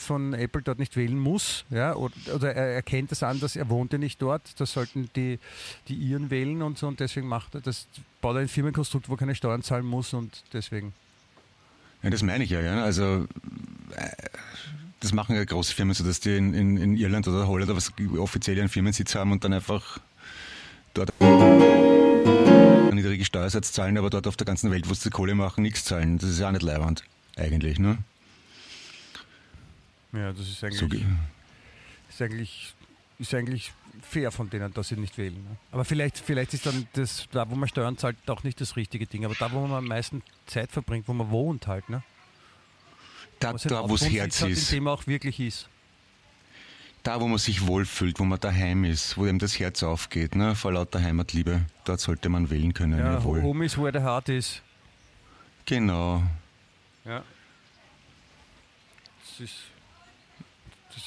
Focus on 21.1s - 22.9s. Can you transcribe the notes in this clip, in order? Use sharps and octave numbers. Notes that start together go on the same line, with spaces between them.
G3 C#4 D4 A#4 A#5
E3 C#4 E4
A#3 C#4 D#4 G#4 A#4
A#3 B3 E4
D#3 F3 A3 C#4 D#4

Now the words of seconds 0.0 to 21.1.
von Apple dort nicht wählen muss, ja, oder, oder er erkennt es an, dass er wohnt ja nicht dort, das sollten die, die Iren wählen und so und deswegen macht er das, baut er ein Firmenkonstrukt, wo er keine Steuern zahlen muss und deswegen. Ja, das meine ich ja, ja. Also äh, das machen ja große Firmen so, dass die in, in, in Irland oder Holland was offiziell einen Firmensitz haben und dann einfach dort